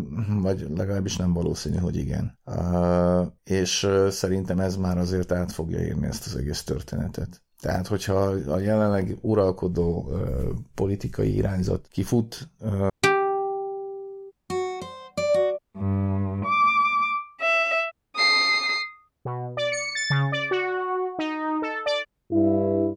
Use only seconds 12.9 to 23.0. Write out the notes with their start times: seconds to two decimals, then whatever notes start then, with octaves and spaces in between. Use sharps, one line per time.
13.03 G4
14.50 F#4
14.81 C5
15.17 D5
15.34 F#4
15.78 G2
16.45 D6
17.42 E5
18.16 D#6 C7
19.25 B2
19.57 D5
19.72 C#7
19.95 A6
20.10 C#3
20.32 D5
20.51 F#4
21.19 D#4
21.62 A4
21.86 D5
22.32 G2 E4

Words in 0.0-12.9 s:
vagy legalábbis nem valószínű, hogy igen. És szerintem ez már azért át fogja érni ezt az egész történetet. Tehát, hogyha a jelenleg uralkodó politikai irányzat kifut,